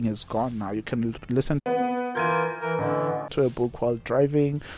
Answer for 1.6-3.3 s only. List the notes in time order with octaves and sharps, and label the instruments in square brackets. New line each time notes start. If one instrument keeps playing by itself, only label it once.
[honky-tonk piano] B3
[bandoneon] E3 F4 A#4 [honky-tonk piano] G6 G#6 D#7
[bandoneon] E3 A#4
[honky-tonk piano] A1 [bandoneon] D3 E3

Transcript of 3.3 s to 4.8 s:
to a book while driving,